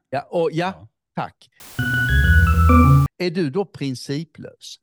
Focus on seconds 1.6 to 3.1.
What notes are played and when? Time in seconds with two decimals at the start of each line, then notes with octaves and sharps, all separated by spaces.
1.79 B2 F#6
1.93 B2 F#6
2.09 C#2 G#6
2.24 E2 F#6
2.39 E2
2.47 E6
2.54 E2
2.69 B3 D6
2.84 C#3